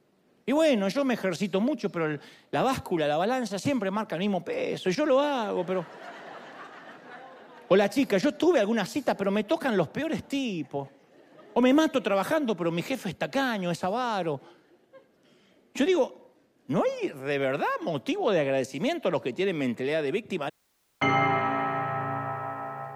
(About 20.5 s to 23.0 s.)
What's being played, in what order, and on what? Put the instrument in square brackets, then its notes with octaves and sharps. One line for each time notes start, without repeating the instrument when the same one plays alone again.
[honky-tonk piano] A1 C#3 C7 F#7